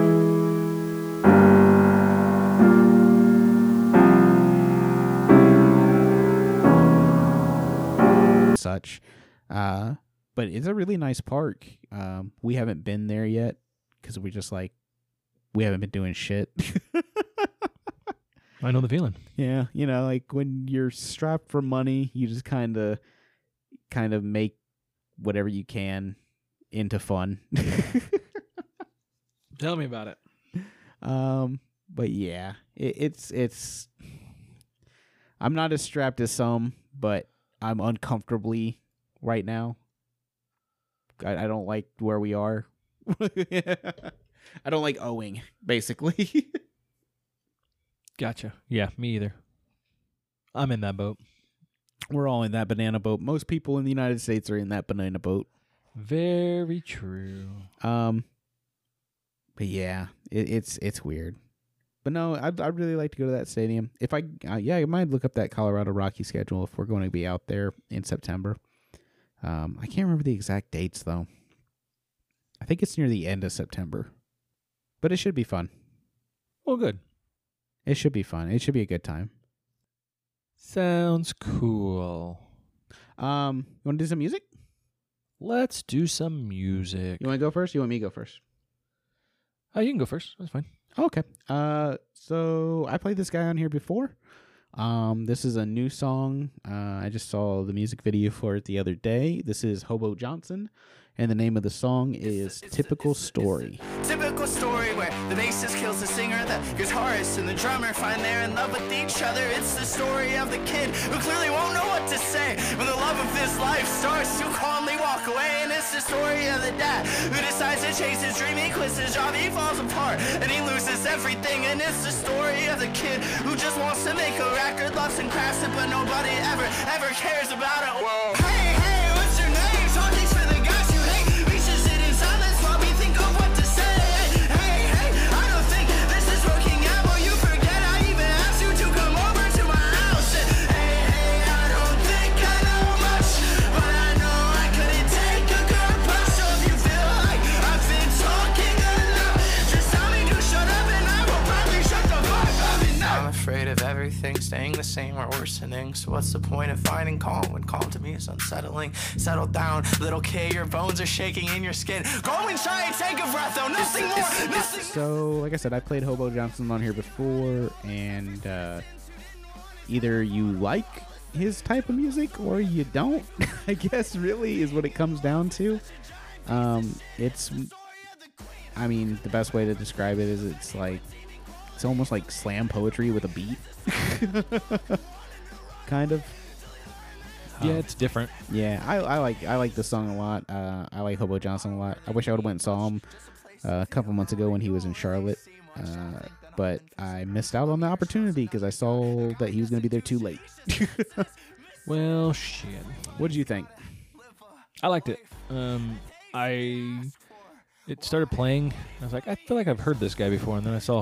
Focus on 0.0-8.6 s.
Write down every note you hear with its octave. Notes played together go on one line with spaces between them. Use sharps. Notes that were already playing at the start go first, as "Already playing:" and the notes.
Already playing: E3 G#3 E4
G1 G2 G3 A#3
A#2 G3 A#3 F4
C2 C3 F3
C#2 C3 G3 C#4 E4
F1 E2 E3 A#3 C#4
A#1 A#2 G3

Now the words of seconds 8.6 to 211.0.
such. Uh, but it's a really nice park. Um, we haven't been there yet because we just like we haven't been doing shit. I know the feeling. yeah, you know, like when you're strapped for money, you just kind of kind of make whatever you can into fun. Tell me about it. Um, but yeah, it, it's it's. I'm not as strapped as some, but I'm uncomfortably right now. I, I don't like where we are. I don't like owing, basically. Gotcha. Yeah, me either. I'm in that boat. We're all in that banana boat. Most people in the United States are in that banana boat. Very true. Um, but yeah, it, it's it's weird. But no, I'd, I'd really like to go to that stadium. If I, uh, yeah, I might look up that Colorado Rocky schedule if we're going to be out there in September. Um, I can't remember the exact dates though. I think it's near the end of September, but it should be fun. Well, good. It should be fun. It should be a good time. Sounds cool. Um, you want to do some music? Let's do some music. You want to go first? You want me to go first? Oh, you can go first. That's fine. Okay. Uh, so I played this guy on here before. Um, this is a new song. Uh, I just saw the music video for it the other day. This is Hobo Johnson, and the name of the song is Typical Story. Typical story where the bassist kills the singer, the guitarist and the drummer find they're in love with each other. It's the story of the kid who clearly won't know what to say when the love of his life starts to calmly walk away. And it's the story of the dad who decides to chase his dream. He quits his job, he falls apart, and he loses everything. And it's the story of the kid who just wants to make a record, loves and crafts it, but nobody ever, ever cares about it. Whoa. Hey, hey, what's your name? Talking's everything staying the same or worsening. So what's the point of finding calm when calm to me is unsettling? Settle down, little kid. Your bones are shaking in your skin. Go and try and take a breath, though. Nothing more. Nothing. So, like I said, I played Hobo Johnson on here before, and uh, either you like his type of music or you don't. I guess really is what it comes down to. Um, it's, I mean, the best way to describe it is it's like it's almost like slam poetry with a beat, kind of. Yeah, it's different. Yeah, I, I like I like the song a lot. Uh, I like Hobo Johnson a lot. I wish I would have went and saw him uh, a couple months ago when he was in Charlotte, uh, but I missed out on the opportunity because I saw that he was going to be there too late. Well, shit. what did you think? I liked it. Um, I it started playing. I was like, I feel like I've heard this guy before, and then I saw